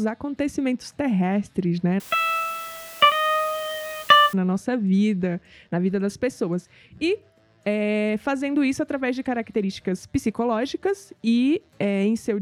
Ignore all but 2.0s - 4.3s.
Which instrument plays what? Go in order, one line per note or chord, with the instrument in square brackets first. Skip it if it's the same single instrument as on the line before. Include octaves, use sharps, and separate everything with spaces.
[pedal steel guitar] E5
D5
D#5
D5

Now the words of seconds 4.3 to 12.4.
Na nossa vida, na vida das pessoas. E é, fazendo isso através de características psicológicas e, é, em seu